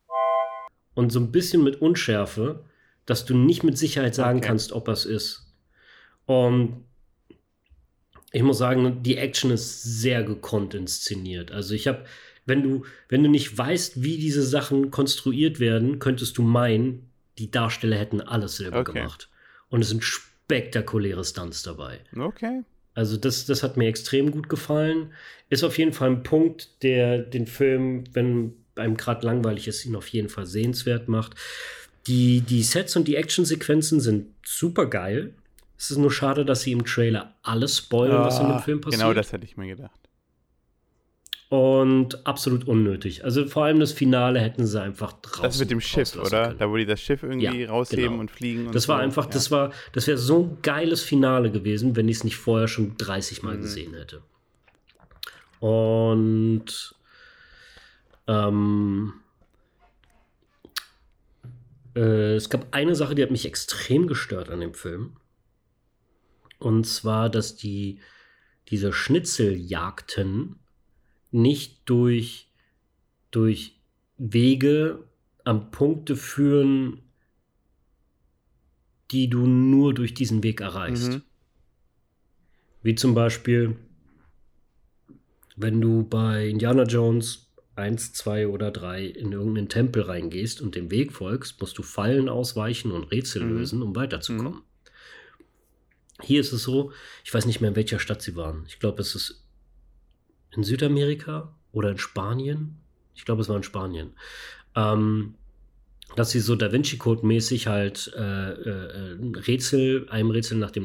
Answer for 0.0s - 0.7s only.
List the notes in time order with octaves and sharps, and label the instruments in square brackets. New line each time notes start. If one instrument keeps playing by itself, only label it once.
[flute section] B4 E5 G5 C6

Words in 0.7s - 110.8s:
und so ein bisschen mit Unschärfe, dass du nicht mit Sicherheit sagen Okay. kannst, ob es ist. Und ich muss sagen, die Action ist sehr gekonnt inszeniert. Also ich habe, wenn du, wenn du nicht weißt, wie diese Sachen konstruiert werden, könntest du meinen, die Darsteller hätten alles selber Okay. gemacht. Und es sind spektakuläre Stunts dabei. Okay. Also das, das hat mir extrem gut gefallen. Ist auf jeden Fall ein Punkt, der den Film, wenn einem gerade langweilig ist, ihn auf jeden Fall sehenswert macht. Die, die Sets und die Actionsequenzen sind super geil. Es ist nur schade, dass sie im Trailer alles spoilern, was in dem Ah, Film passiert. Genau das hätte ich mir gedacht. Und absolut unnötig. Also vor allem das Finale hätten sie einfach draußen Das mit dem Schiff, oder? können. Da, wo die das Schiff irgendwie Ja, rausheben genau. und fliegen. Und Das war so. einfach, Ja. das war, das wäre so ein geiles Finale gewesen, wenn ich es nicht vorher schon 30 Mal Mhm. gesehen hätte. Und ähm, äh, es gab eine Sache, die hat mich extrem gestört an dem Film. Und zwar, dass die diese Schnitzeljagden nicht durch, durch Wege an Punkte führen, die du nur durch diesen Weg erreichst. Mhm. Wie zum Beispiel, wenn du bei Indiana Jones 1, 2 oder 3 in irgendeinen Tempel reingehst und dem Weg folgst, musst du Fallen ausweichen und Rätsel Mhm. lösen, um weiterzukommen. Hier ist es so, ich weiß nicht mehr, in welcher Stadt sie waren. Ich glaube, es ist in Südamerika oder in Spanien. Ich glaube, es war in Spanien. Ähm, dass sie so Da Vinci Code mäßig halt äh, äh, Rätsel, einem Rätsel nach dem